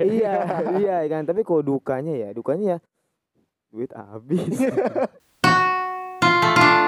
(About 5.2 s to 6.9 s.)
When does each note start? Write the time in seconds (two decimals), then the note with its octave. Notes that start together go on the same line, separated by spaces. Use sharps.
5.44 F#4
6.22 F4
6.42 A3
6.56 F4
6.61 D4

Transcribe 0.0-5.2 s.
iya iya ya kan tapi kalau dukanya ya dukanya ya duit habis